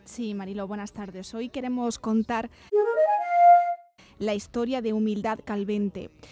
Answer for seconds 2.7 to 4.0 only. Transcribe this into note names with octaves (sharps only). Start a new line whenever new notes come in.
G#4
A#4
D#5
G#5
F5